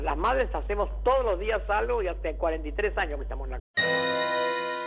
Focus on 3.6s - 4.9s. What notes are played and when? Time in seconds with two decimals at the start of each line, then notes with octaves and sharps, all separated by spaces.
3.77 E3 C4 F4 B4 D5 D#5 A#6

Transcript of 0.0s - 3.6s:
Las madres hacemos todos los días algo y hasta 43 años que estamos en la